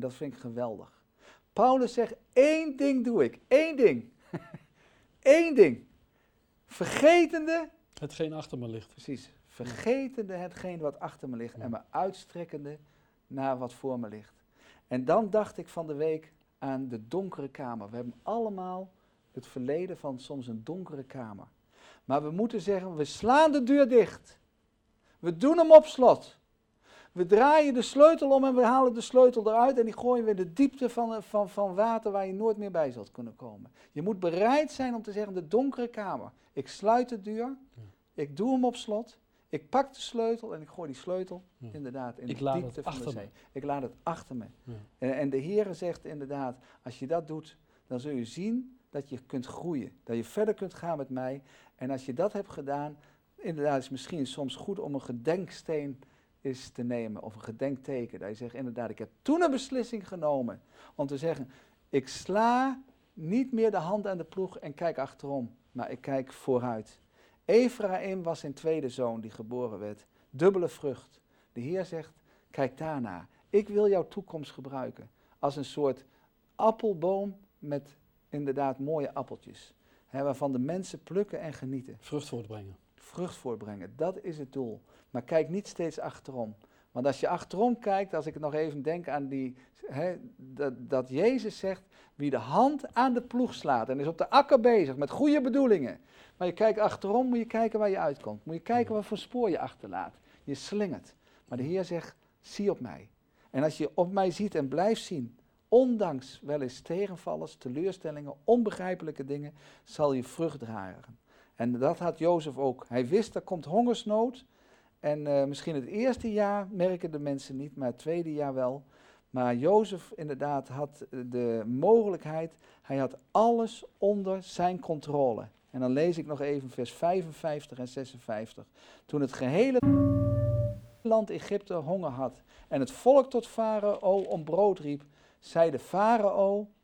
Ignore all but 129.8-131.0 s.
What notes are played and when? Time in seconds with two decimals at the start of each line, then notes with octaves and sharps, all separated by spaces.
129.83 A#1 G2 F3 C#4 D5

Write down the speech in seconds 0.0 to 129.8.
dat vind ik geweldig. Paulus zegt, één ding doe ik. Eén ding. Eén ding. Vergetende, Hetgeen achter me ligt. precies, vergetende hetgeen wat achter me ligt. Ja. En me uitstrekkende naar wat voor me ligt. En dan dacht ik van de week aan de donkere kamer. We hebben allemaal het verleden van soms een donkere kamer. Maar we moeten zeggen, we slaan de deur dicht. We doen hem op slot. We draaien de sleutel om en we halen de sleutel eruit en die gooien we in de diepte van, van, van water waar je nooit meer bij zult kunnen komen. Je moet bereid zijn om te zeggen, de donkere kamer. Ik sluit de deur, ik doe hem op slot, ik pak de sleutel en ik gooi die sleutel Ja. inderdaad in Ik de diepte van de me. zee. Ik laat het achter me. Ja. En, en de Heere zegt inderdaad, als je dat doet, dan zul je zien dat je kunt groeien. Dat je verder kunt gaan met mij. En als je dat hebt gedaan, inderdaad is het misschien soms goed om een gedenksteen is te nemen of een gedenkteken. Dat je zegt inderdaad, ik heb toen een beslissing genomen om te zeggen, ik sla niet meer de hand aan de ploeg en kijk achterom, maar ik kijk vooruit. Ephraim was zijn tweede zoon die geboren werd. Dubbele vrucht. De Heer zegt, kijk daarna. Ik wil jouw toekomst gebruiken als een soort appelboom met inderdaad mooie appeltjes. Hè, waarvan de mensen plukken en genieten. Vrucht voortbrengen. Vrucht voortbrengen, dat is het doel. Maar kijk niet steeds achterom. Want als je achterom kijkt, als ik nog even denk aan die, hè, dat, dat Jezus zegt, wie de hand aan de ploeg slaat en is op de akker bezig met goede bedoelingen. Maar je kijkt achterom, moet je kijken waar je uitkomt. Moet je kijken wat voor spoor je achterlaat. Je slingert. Maar de Heer zegt, zie op mij. En als je op mij ziet en blijft zien, ondanks wel eens tegenvallers, teleurstellingen, onbegrijpelijke dingen, zal je vrucht dragen. En dat had Jozef ook. Hij wist, er komt hongersnood. En uh, misschien het eerste jaar merken de mensen niet, maar het tweede jaar wel. Maar Jozef inderdaad had de mogelijkheid, hij had alles onder zijn controle. En dan lees ik nog even vers 55 en 56. Toen het gehele